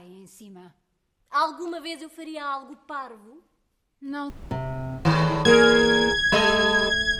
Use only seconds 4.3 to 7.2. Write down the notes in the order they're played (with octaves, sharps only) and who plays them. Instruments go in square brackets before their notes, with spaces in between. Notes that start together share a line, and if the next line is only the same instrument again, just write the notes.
[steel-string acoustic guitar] C3
[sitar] E2 A2 D#3 [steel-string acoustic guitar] E3
[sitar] E2 G#4 A#4 [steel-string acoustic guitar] A#3 [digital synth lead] G#6
[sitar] G3 A4 D#5 [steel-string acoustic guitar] A3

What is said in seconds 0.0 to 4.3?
aí em cima. Alguma vez eu faria algo parvo? Não